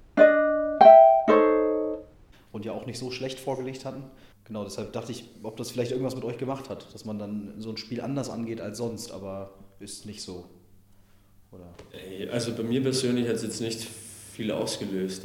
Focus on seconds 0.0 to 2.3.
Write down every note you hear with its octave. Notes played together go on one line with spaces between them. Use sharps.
D4 D5 D#5
E5 G5
D#4 A4 C5 C#5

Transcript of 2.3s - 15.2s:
und ja auch nicht so schlecht vorgelegt hatten. Genau, deshalb dachte ich, ob das vielleicht irgendwas mit euch gemacht hat, dass man dann so ein Spiel anders angeht als sonst, aber ist nicht so. Oder? Also bei mir persönlich hat es jetzt nicht viel ausgelöst.